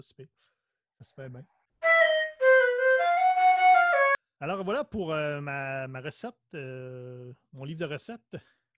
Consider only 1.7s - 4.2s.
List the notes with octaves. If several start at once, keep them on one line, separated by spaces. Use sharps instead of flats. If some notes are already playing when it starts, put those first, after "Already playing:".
E5
D#5
C5
B4
C5
F5
F#5
F#5
F#5
F5
C#5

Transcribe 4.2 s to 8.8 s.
Alors voilà pour ma, ma recette, mon livre de recettes.